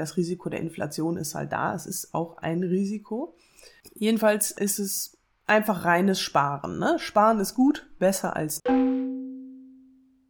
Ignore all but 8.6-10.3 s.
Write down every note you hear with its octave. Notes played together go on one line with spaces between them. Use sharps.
C4 B4